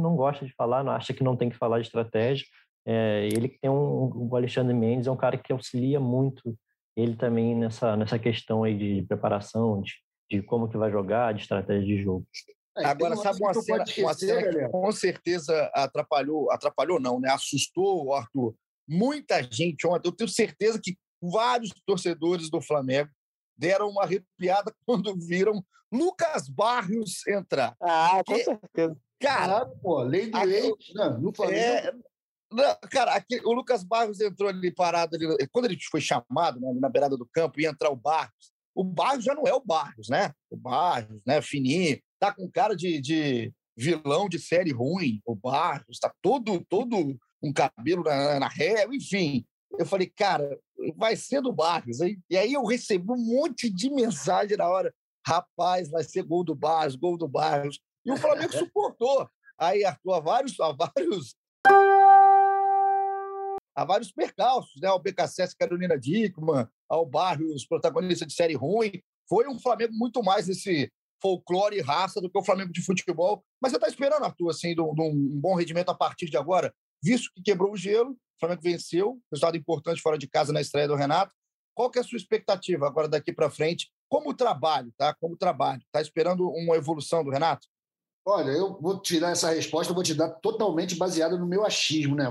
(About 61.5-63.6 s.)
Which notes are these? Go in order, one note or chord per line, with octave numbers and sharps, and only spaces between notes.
G4 G5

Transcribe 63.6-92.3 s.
há vários percalços, né? Ao BKSS Carolina Dickman, ao Barrios, protagonista de série ruim. Foi um Flamengo muito mais esse folclore e raça do que o Flamengo de futebol. Mas você está esperando, Arthur, assim, de um bom rendimento a partir de agora, visto que quebrou o gelo, o Flamengo venceu, resultado importante fora de casa na estreia do Renato. Qual que é a sua expectativa agora daqui para frente? Como trabalho, tá? Como trabalho. Está esperando uma evolução do Renato? Olha, eu vou tirar essa resposta, vou te dar totalmente baseada no meu achismo, né?